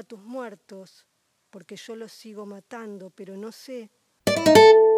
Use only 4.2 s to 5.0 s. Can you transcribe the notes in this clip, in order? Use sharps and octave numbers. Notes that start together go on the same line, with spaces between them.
D5
E4
D#4
A4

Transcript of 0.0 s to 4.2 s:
a tus muertos, porque yo los sigo matando, pero no sé